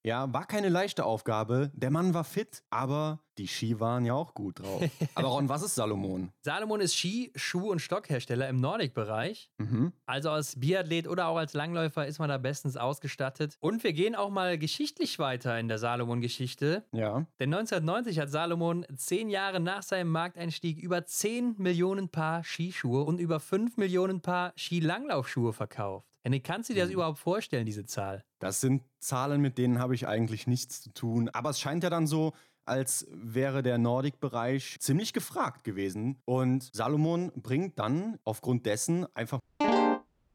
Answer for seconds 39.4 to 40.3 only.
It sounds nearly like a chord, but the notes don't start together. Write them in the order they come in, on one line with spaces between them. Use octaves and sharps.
D4 G#3 A#3 G4 C5